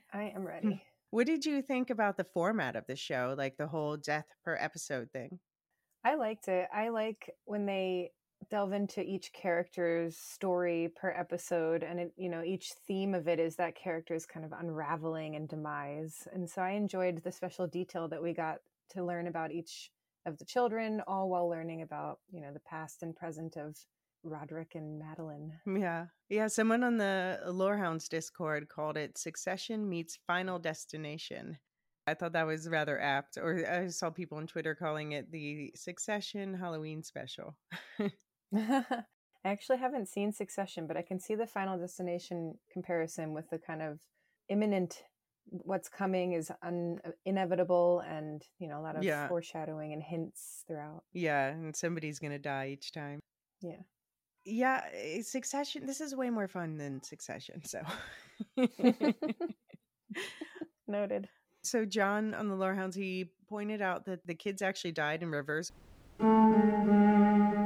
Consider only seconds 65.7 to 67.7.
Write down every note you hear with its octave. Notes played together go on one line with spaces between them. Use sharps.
A3
G#3
G#3